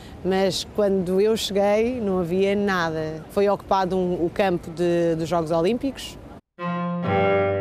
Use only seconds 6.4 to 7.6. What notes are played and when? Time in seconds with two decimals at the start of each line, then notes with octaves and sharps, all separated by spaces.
6.59 F3
7.03 G2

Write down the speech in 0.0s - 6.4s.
Mas quando eu cheguei, não havia nada. Foi ocupado um, o campo de, dos Jogos Olímpicos